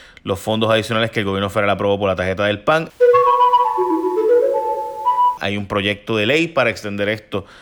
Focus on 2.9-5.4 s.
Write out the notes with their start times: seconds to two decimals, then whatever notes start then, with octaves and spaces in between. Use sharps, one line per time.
3.00 B4
3.13 C#6
3.26 B5
3.39 B5
3.52 B5
3.64 A5
3.77 F#4
3.90 E4
4.02 F#4
4.16 A4
4.28 B4
4.41 C#5
4.54 A5
5.05 B5